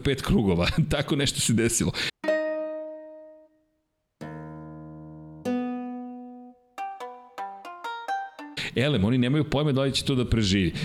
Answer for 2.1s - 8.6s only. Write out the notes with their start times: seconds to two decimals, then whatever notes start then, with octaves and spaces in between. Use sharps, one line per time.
2.24 D#4 D#5
4.21 D#2
5.45 B3
6.78 G4
7.00 B3
7.38 G3
7.65 F4
7.84 A#4
8.08 G5
8.39 D4